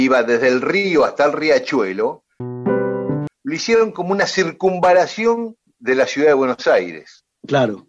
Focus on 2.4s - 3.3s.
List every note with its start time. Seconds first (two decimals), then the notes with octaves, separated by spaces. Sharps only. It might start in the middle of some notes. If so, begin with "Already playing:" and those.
Already playing: B2
2.66 G3 C4 G4 B4
3.09 D3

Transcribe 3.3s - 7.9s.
lo hicieron como una circunvalación de la ciudad de Buenos Aires. Claro.